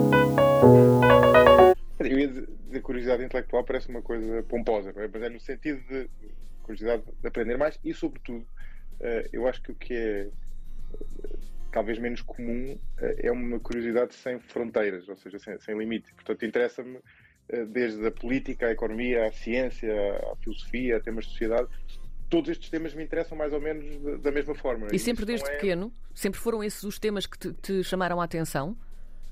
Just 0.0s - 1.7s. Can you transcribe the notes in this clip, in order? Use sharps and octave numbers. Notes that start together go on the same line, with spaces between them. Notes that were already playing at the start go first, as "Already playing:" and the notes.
Already playing: C#3 G#3 B3 D#4
B4
C#5
B2 B3 G#4
B4
C#5
C#5
B4 D#5
C#5
F#4 C#5